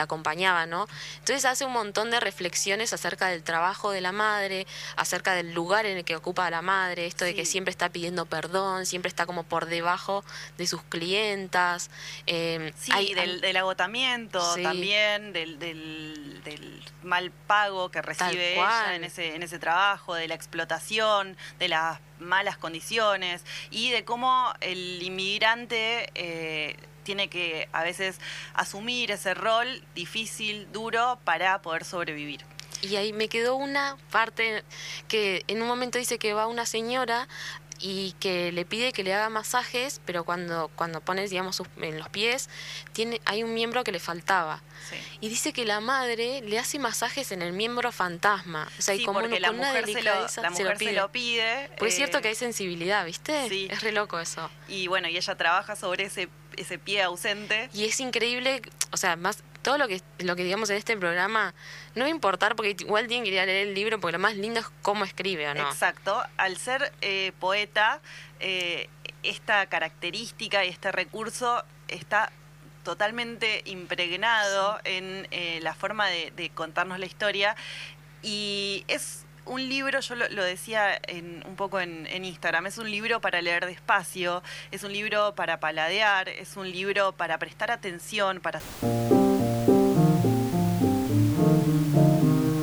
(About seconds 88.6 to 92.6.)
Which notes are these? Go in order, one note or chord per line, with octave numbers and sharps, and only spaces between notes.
A#2
G3 C4 G4
A#2
G3 C4 G4
D#3 F3
A#2 C4 G4
A2 F3
G2 C4 G4
A2 D3
D#3 F3 A3 D#4
D3 D#3
D3 F3 A3 D#4
C3 D#3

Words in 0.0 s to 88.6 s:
acompañaba, ¿no? Entonces hace un montón de reflexiones acerca del trabajo de la madre, acerca del lugar en el que ocupa la madre, esto de que siempre está pidiendo perdón, siempre está como por debajo de sus clientas. Eh, sí, del, agotamiento también, del, del, del mal pago que recibe en ese, en ese trabajo, de la explotación, de las malas condiciones y de cómo el inmigrante eh, tiene que a veces asumir ese rol difícil, duro, para poder sobrevivir. Y ahí me quedó una parte que en un momento dice que va una señora y que le pide que le haga masajes, pero cuando, cuando pones, digamos, en los pies, tiene, hay un miembro que le faltaba. Y dice que la madre le hace masajes en el miembro fantasma. O sea, y como porque la mujer, se lo, la mujer se lo, pide. Porque es cierto eh, que hay sensibilidad, ¿viste? Sí. Es re loco eso. Y bueno, y ella trabaja sobre ese, ese pie ausente. Y es increíble, o sea, más todo lo que, lo que digamos en este programa no va a importar porque igual tienen que ir a leer el libro porque lo más lindo es cómo escribe, ¿o no? Exacto. Al ser eh, poeta, eh, esta característica y este recurso está totalmente impregnado en eh, la forma de, de, contarnos la historia y es un libro, yo lo, decía en, un poco en, Instagram, es un libro para leer despacio, es un libro para paladear, es un libro para prestar atención, para